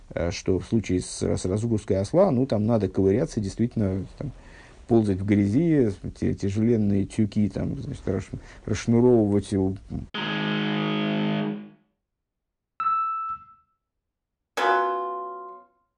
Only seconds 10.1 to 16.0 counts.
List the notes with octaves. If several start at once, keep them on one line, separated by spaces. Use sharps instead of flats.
D#3 G#3
E6
F#3 B3 C#4 F4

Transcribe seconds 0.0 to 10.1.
что в случае с, с разгрузкой осла, ну, там надо ковыряться, действительно, там, ползать в грязи, тяжеленные тюки, там, значит, расшнуровывать